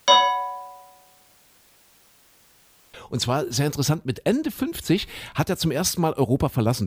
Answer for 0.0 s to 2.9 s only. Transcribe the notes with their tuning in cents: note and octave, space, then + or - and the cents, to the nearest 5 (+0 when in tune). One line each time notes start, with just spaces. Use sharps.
C#5 +35 F#5 +0 B5 +0